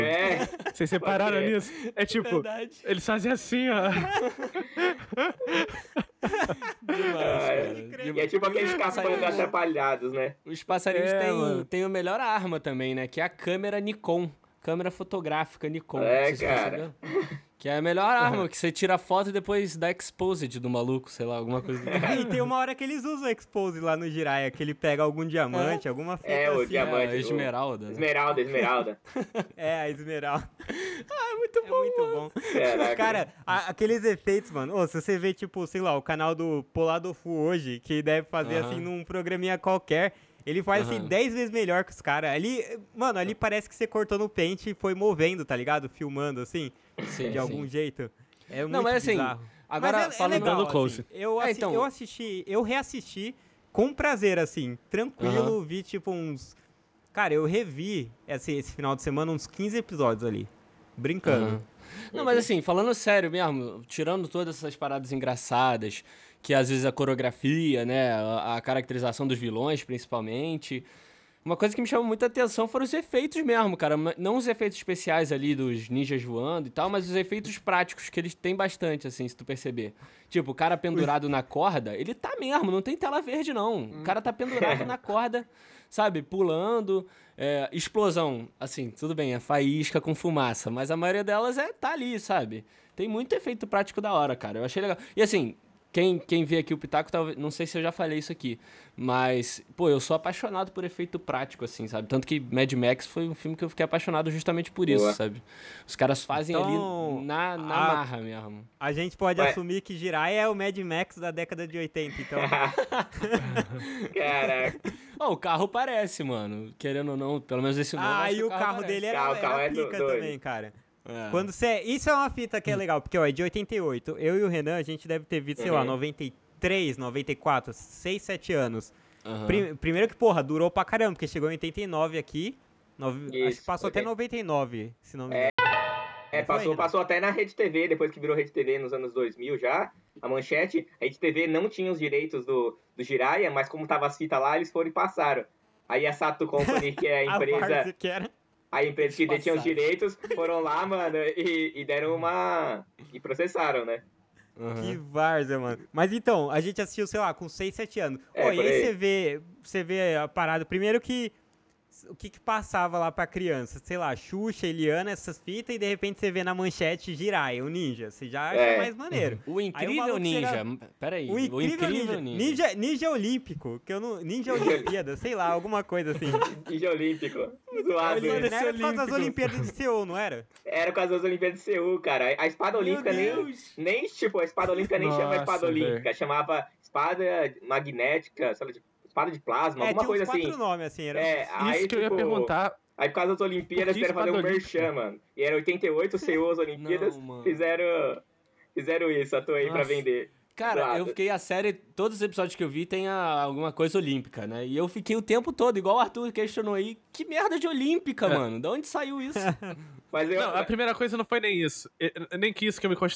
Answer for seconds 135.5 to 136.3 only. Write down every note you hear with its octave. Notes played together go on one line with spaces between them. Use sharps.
B4
A5
D#5